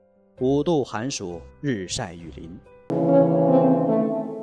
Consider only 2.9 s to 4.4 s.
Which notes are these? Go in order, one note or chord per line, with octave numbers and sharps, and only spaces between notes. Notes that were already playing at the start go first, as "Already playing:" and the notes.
Already playing: D#2 C#3 E3
C#4
C4
A3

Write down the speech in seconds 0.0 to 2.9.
五度寒暑，日晒雨淋，